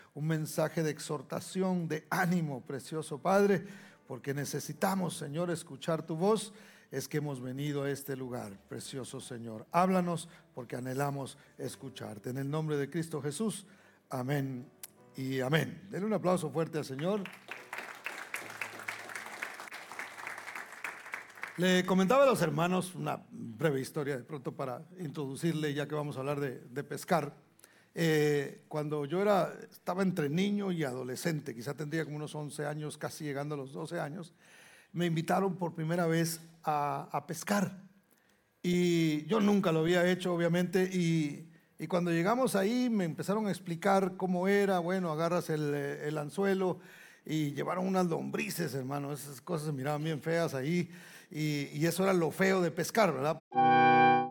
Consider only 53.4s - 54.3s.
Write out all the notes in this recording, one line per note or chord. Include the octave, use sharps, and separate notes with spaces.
B2 D#3 B3 F#4 G5